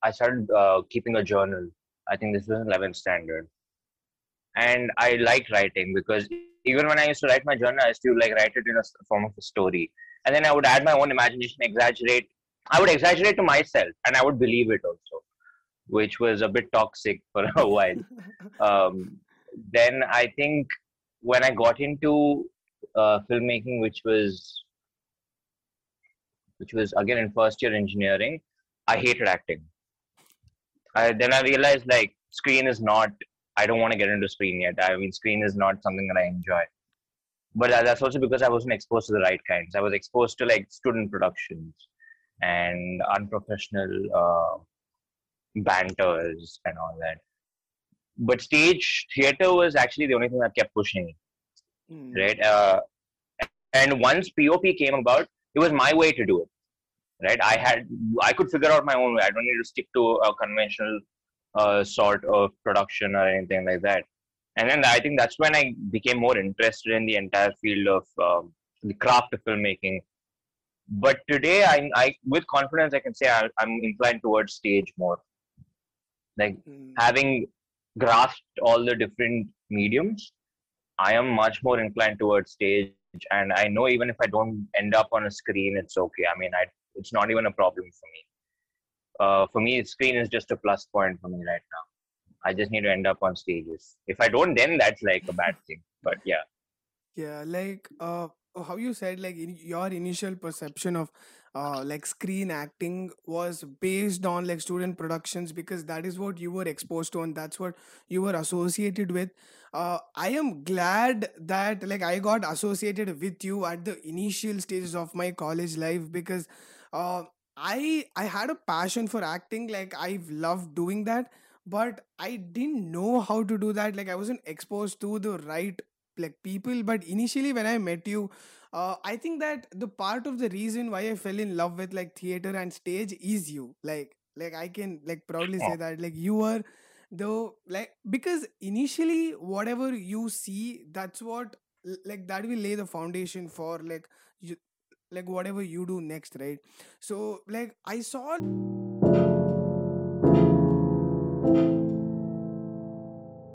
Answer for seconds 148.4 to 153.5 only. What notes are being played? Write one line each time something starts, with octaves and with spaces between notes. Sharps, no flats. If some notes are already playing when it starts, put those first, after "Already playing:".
Already playing: A#2 G3 D#4
F#2 C#3 F3 A3 D4
E2 C#3 F3 A3
A2 E3 A3 C4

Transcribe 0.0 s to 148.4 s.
I started uh, keeping a journal. I think this was in 11th standard. And I like writing because even when I used to write my journal, I used to like write it in a form of a story. And then I would add my own imagination, exaggerate. I would exaggerate to myself and I would believe it also, which was a bit toxic for a while um, then I think when I got into uh, filmmaking, which was which was again in first year engineering, I hated acting. I, then I realized like screen is not. I don't want to get into screen yet. I mean, screen is not something that I enjoy. But that's also because I wasn't exposed to the right kinds. I was exposed to like student productions and unprofessional uh, banters and all that but stage theater was actually the only thing that kept pushing me Mm. right uh, and once pop came about it was my way to do it right i had i could figure out my own way i don't need to stick to a conventional uh, sort of production or anything like that and then i think that's when i became more interested in the entire field of um, the craft of filmmaking but today I, I with confidence i can say I, i'm inclined towards stage more like Mm. having grasped all the different mediums, I am much more inclined towards stage. And I know even if I don't end up on a screen, it's okay. I mean, I, it's not even a problem for me. Uh, for me, screen is just a plus point for me right now. I just need to end up on stages. If I don't, then that's like a bad thing. But yeah, Yeah, like uh, how you said, like in your initial perception of uh, like screen acting was based on like student productions because that is what you were exposed to and that's what you were associated with. Uh, I am glad that like I got associated with you at the initial stages of my college life because uh, I I had a passion for acting. Like I've loved doing that, but I didn't know how to do that. Like I wasn't exposed to the right like people but initially when i met you uh, i think that the part of the reason why i fell in love with like theater and stage is you like like i can like proudly say that like you are the like because initially whatever you see that's what like that will lay the foundation for like you like whatever you do next right? So like i saw